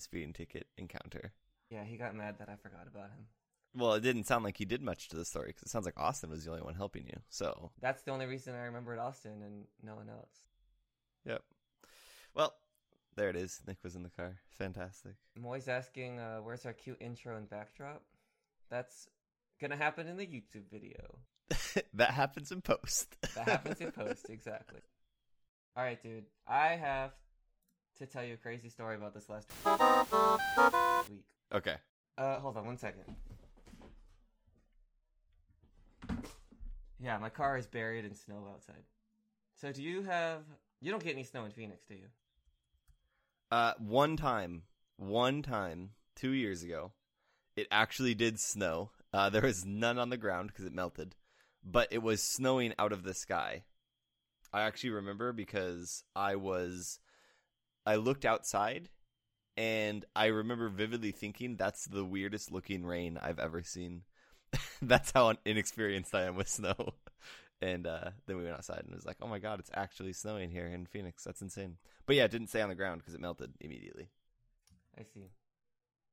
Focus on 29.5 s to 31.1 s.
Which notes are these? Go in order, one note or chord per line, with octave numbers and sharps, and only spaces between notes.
G3 E4 G#4
B3 C4 D#4 A#5
G3 A3 A4
G5
B3 C#4 A#4
F4 B4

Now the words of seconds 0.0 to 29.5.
speeding ticket encounter. Yeah, he got mad that I forgot about him. Well, it didn't sound like he did much to the story because it sounds like Austin was the only one helping you. So, That's the only reason I remembered Austin and no one else. yep. Well, there it is. Nick was in the car. Fantastic. I'm always asking, uh, where's our cute intro and backdrop? That's gonna happen in the YouTube video. that happens in post. That happens in post, exactly. Alright, dude. I have to tell you a crazy story about this last